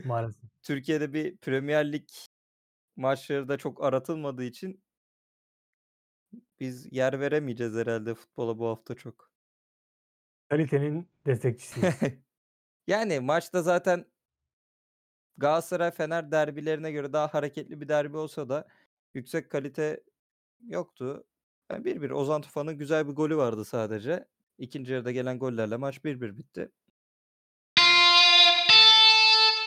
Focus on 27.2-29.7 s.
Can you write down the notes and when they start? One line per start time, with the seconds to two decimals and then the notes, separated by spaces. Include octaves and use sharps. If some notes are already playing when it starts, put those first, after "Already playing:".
27.78 F4
28.70 A4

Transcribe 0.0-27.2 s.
Maalesef. Türkiye'de bir Premier Lig maçları da çok aratılmadığı için biz yer veremeyeceğiz herhalde futbola bu hafta çok. Kalitenin destekçisiyiz. yani maçta zaten Galatasaray Fener derbilerine göre daha hareketli bir derbi olsa da yüksek kalite yoktu. Yani 1-1 Ozan Tufan'ın güzel bir golü vardı sadece. İkinci yarıda gelen gollerle maç 1-1 bitti.